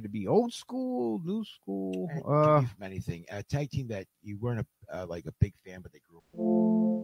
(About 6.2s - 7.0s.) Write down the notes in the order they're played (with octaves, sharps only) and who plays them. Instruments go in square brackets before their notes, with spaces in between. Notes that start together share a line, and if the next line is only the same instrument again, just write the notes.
[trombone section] F3 A3